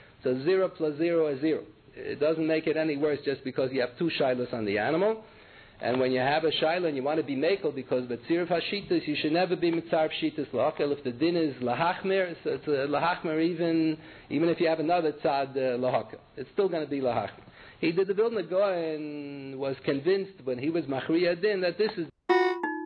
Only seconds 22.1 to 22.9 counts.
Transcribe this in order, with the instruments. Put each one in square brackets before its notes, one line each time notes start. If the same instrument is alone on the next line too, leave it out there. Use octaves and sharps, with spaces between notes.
[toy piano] F4 [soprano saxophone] F#4
[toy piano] D#4